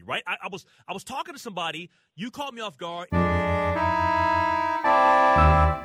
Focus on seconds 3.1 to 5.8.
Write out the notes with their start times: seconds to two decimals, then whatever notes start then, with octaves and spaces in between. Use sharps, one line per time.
3.12 F2 G#3 D4 D5
3.75 D#4 E4
4.84 C4 E4 D5 A5
5.36 D#2 E6